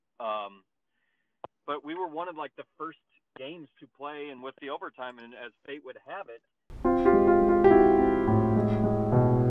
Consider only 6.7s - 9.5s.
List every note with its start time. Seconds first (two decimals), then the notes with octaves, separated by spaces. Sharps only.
6.84 C4 F4
7.05 F4 G4
7.13 G#3
7.27 F4
7.41 G#3
7.49 F4
7.64 G4
7.70 C4 E4 F#4
7.99 C4
8.27 A2
8.56 G#3
8.84 G#3
9.12 B2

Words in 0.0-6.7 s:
Um, but we were one of like the first games to play, and with the overtime, and as fate would have it,